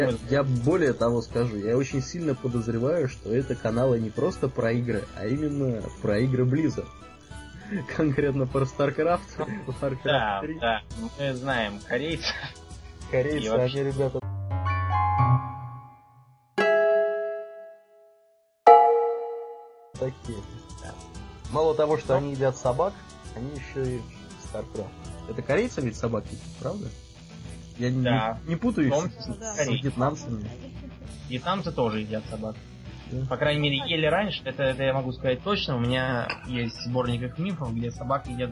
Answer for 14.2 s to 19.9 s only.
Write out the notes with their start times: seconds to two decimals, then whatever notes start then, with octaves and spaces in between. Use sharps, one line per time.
14.22 G2
14.50 F#2
14.65 C#6 F#6 A6 B6 D7
14.90 F#5 G#5 C6
15.18 C2 B2 F4 C#6 D6
16.58 G#4 E5
18.66 A#4 F5 G#5 E6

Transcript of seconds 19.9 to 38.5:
такие. Да. Мало того, что они едят собак, они еще и StarCraft. Это корейцы ведь собаки, правда? Я Да. не, не путаю их том с, вьетнамцами. Вьетнамцы тоже едят собак. Да. По крайней мере, ели раньше, это, это я могу сказать точно. У меня есть сборник их мифов, где собак едят